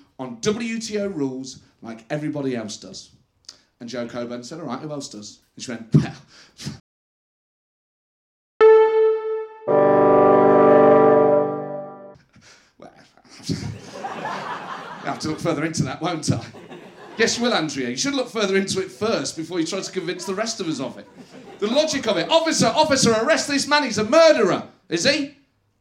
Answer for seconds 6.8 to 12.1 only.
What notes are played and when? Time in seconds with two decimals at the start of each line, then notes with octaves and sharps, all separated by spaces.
8.61 A4
9.68 B2 D3 G3